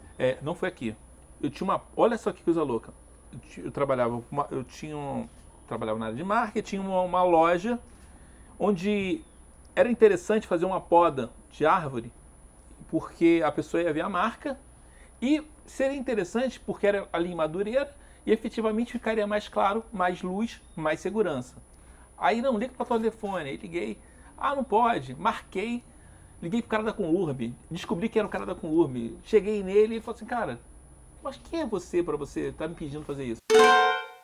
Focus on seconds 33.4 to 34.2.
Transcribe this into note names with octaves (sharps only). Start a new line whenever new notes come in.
A4 A#4 C5 F#5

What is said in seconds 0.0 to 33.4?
é, não foi aqui. Eu tinha uma. Olha só que coisa louca. Eu, trabalhava, eu tinha um, trabalhava na área de marketing, uma, uma loja onde era interessante fazer uma poda de árvore, porque a pessoa ia ver a marca e seria interessante porque era ali em Madureira e efetivamente ficaria mais claro, mais luz, mais segurança. Aí não, liga para o telefone, aí liguei. Ah, não pode. Marquei, liguei pro cara da Conurb, descobri que era o cara da Conurb. Cheguei nele e ele falou assim, cara, mas quem é você para você estar me pedindo fazer isso?